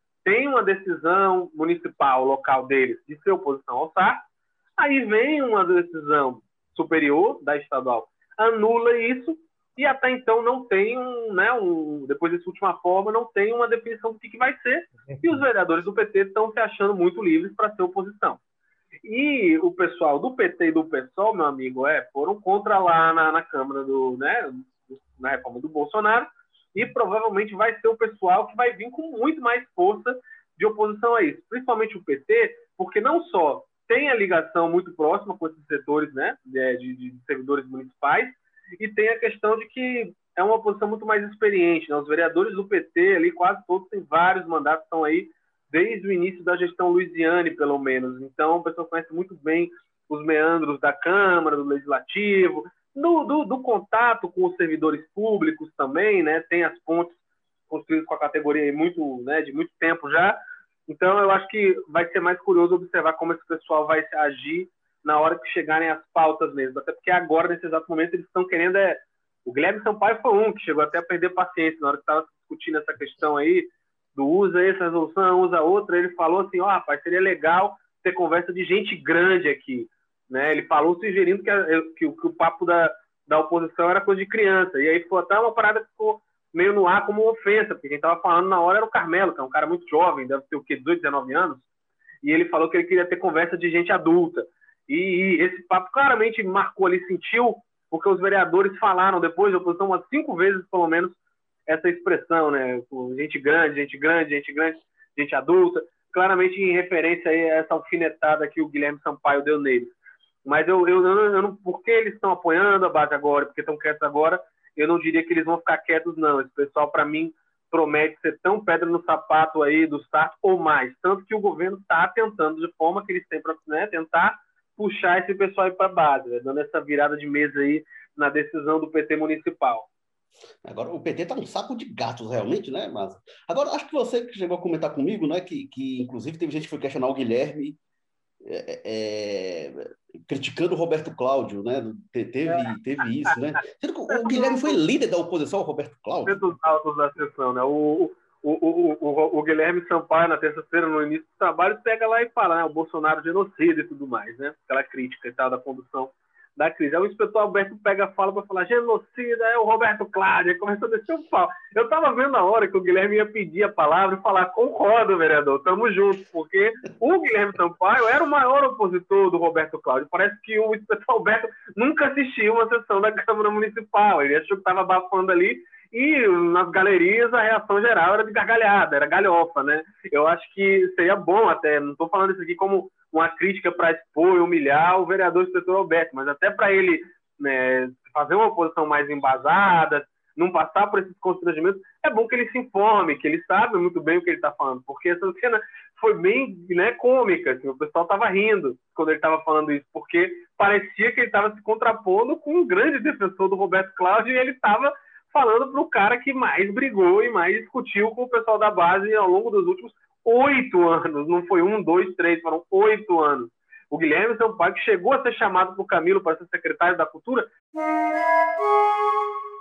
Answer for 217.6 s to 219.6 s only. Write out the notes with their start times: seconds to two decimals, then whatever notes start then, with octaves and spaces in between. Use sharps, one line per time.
217.76 D#4 F5
218.13 E5 F5 B5 G#6
218.58 G#4 C#6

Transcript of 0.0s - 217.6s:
Tem uma decisão municipal, local deles, de ser oposição ao SAR. Aí vem uma decisão superior da estadual, anula isso e até então não tem um, né, um, depois dessa última forma, não tem uma definição do que, que vai ser. E os vereadores do PT estão se achando muito livres para ser oposição. E o pessoal do PT e do PSOL, meu amigo, é, foram contra lá na, na Câmara do, né, na reforma do Bolsonaro, e provavelmente vai ser o pessoal que vai vir com muito mais força de oposição a isso, principalmente o PT, porque não só tem a ligação muito próxima com esses setores, né, de, de, servidores municipais, e tem a questão de que é uma oposição muito mais experiente, né? Os vereadores do PT ali, quase todos têm vários mandatos, estão aí desde o início da gestão Luiziane, pelo menos. Então, a pessoa conhece muito bem os meandros da Câmara, do Legislativo, do, do, do, contato com os servidores públicos também, né? Tem as pontes construídas com a categoria muito, né, de muito tempo já. Então, eu acho que vai ser mais curioso observar como esse pessoal vai agir na hora que chegarem as pautas mesmo. Até porque agora, nesse exato momento, eles estão querendo é, O Guilherme Sampaio foi um que chegou até a perder paciência na hora que estava discutindo essa questão aí do usa essa resolução, usa outra. Ele falou assim: ó, oh, rapaz, seria legal ter conversa de gente grande aqui. Né? Ele falou sugerindo que, a, que, que o papo da, da oposição era coisa de criança. E aí foi até uma parada que ficou meio no ar como ofensa, porque quem estava falando na hora era o Carmelo, que é um cara muito jovem, deve ter o quê, 18, 19 anos, e ele falou que ele queria ter conversa de gente adulta. E, e esse papo claramente marcou ali, sentiu, porque os vereadores falaram depois, a oposição umas cinco vezes, pelo menos, essa expressão, né? Gente grande, gente grande, gente grande, gente adulta, claramente em referência a essa alfinetada que o Guilherme Sampaio deu neles. Mas eu, eu, eu, eu não, porque eles estão apoiando a base agora, porque estão quietos agora, eu não diria que eles vão ficar quietos, não. Esse pessoal, para mim, promete ser tão pedra no sapato aí do Start ou mais. Tanto que o governo está tentando, de forma que eles têm para né, tentar puxar esse pessoal aí para a base, né, dando essa virada de mesa aí na decisão do PT municipal. Agora, o PT está um saco de gatos, realmente, né, Mas Agora, acho que você que chegou a comentar comigo, né, que, que inclusive teve gente que foi questionar o Guilherme é, é, criticando o Roberto Cláudio, né? Teve, teve isso, né? O Guilherme foi líder da oposição ao Roberto Cláudio. Dos altos da sessão, né? O, o, o, o, o Guilherme Sampaio, na terça-feira, no início do trabalho, pega lá e fala, né? O Bolsonaro genocida e tudo mais, né? Aquela crítica e tal da condução da crise. Aí o inspetor Alberto pega a fala para falar genocida, é o Roberto Cláudio, começou a descer o pau. Eu estava vendo a hora que o Guilherme ia pedir a palavra e falar, concordo, vereador, tamo junto, porque o Guilherme Sampaio era o maior opositor do Roberto Cláudio. Parece que o inspetor Alberto nunca assistiu uma sessão da Câmara Municipal, ele achou que estava abafando ali e nas galerias a reação geral era de gargalhada, era galhofa, né? Eu acho que seria bom até, não estou falando isso aqui como uma crítica para expor e humilhar o vereador inspetor Alberto, mas até para ele né, fazer uma oposição mais embasada, não passar por esses constrangimentos, é bom que ele se informe, que ele sabe muito bem o que ele está falando, porque essa cena foi bem né, cômica, assim, o pessoal estava rindo quando ele estava falando isso, porque parecia que ele estava se contrapondo com um grande defensor do Roberto Cláudio e ele estava falando para o cara que mais brigou e mais discutiu com o pessoal da base ao longo dos últimos oito anos, não foi um, dois, três, foram oito anos. O Guilherme Sampaio, que chegou a ser chamado por Camilo para ser secretário da Cultura,